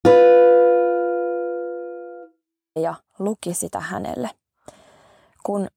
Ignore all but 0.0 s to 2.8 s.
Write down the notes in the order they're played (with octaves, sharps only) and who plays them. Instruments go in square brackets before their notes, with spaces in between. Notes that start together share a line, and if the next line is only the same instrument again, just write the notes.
[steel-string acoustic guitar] F4 B4